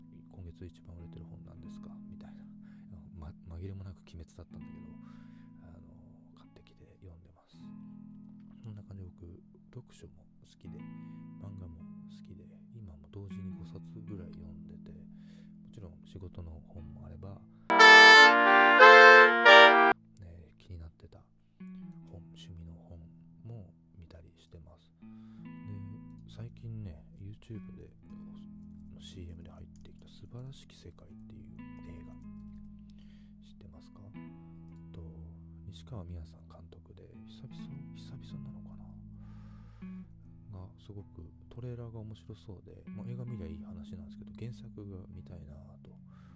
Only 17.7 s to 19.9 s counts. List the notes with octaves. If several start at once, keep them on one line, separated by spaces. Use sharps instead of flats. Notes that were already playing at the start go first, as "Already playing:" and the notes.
Already playing: G3 A#3 E4
A4
A#3 D4 F4
G4
A#3 F4 A4 C5
A#3 E4 G4 A#4 D5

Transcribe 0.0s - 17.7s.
今月一番売れてる本なんですか？みたいな、ま、紛れもなく鬼滅だったんだけどあの買ってきて読んでます。そんな感じで僕 読書も好きで漫画も好きで今も同時に5冊ぐらい読んでてもちろん仕事の本もあれば、